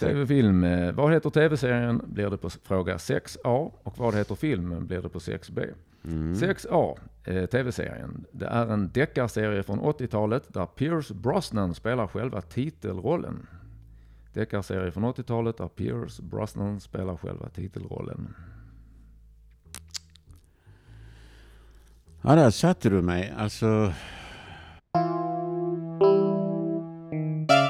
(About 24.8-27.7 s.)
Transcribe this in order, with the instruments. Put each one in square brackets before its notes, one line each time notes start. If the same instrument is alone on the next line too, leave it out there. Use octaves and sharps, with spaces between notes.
[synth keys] E3 [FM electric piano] F4
[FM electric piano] G3 E4
D#3
[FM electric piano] C#3 [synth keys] D5 E5 F5